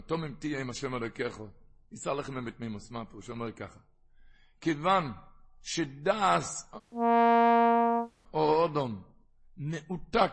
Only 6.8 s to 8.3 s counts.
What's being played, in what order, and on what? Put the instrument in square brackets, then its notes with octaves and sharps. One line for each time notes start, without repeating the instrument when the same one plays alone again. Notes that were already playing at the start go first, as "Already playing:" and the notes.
[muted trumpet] A#3